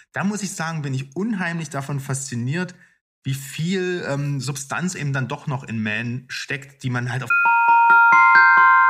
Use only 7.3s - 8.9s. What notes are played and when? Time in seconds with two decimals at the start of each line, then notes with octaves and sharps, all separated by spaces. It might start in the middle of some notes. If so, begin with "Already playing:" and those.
Already playing: F6 D#7
7.45 A#5
7.68 A#5
7.90 F6
8.12 C6 C7
8.35 G6
8.57 C6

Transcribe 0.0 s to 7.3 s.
da muss ich sagen, bin ich unheimlich davon fasziniert, wie viel ähm, Substanz eben dann doch noch in Man steckt, die man halt auf